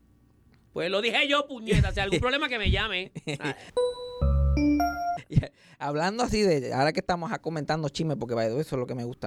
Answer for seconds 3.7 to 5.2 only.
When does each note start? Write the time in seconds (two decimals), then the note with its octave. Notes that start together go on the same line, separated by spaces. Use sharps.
3.77 B4
4.22 C#2
4.57 D4
4.80 F5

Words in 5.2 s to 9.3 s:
Hablando así de, ahora que estamos comentando chismes, porque eso es lo que me gusta